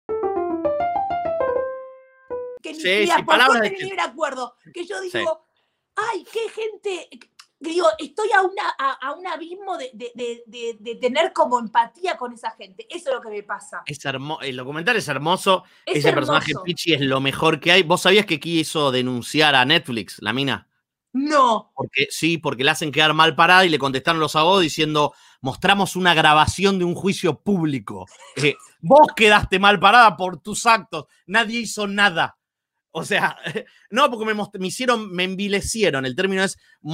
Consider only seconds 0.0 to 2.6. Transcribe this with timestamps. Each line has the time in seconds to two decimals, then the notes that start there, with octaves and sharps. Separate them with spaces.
0.09 A4
0.23 G4
0.36 F4
0.50 E4
0.65 D5
0.80 F5
0.96 G5
1.10 F5
1.25 E5
1.40 C5
1.48 B4
1.56 C5
2.30 B4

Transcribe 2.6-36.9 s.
Que ni, Sí, ni sí, por de acuerdo. Que yo Sí. digo, ay, qué gente. Digo, estoy a, una, a, a un abismo de, de- de- tener como empatía con esa gente. Eso es lo que me pasa. Es hermo- el documental es hermoso. Es Ese personaje. Pichi es lo mejor que hay. ¿Vos sabías que quiso denunciar a Netflix, la mina? No. Porque sí, porque la hacen quedar mal parada y le contestaron los abogados diciendo: mostramos una grabación de un juicio público. Eh, vos quedaste mal parada por tus actos. Nadie hizo nada. O sea, no, porque me, me hicieron, me envilecieron. El término es,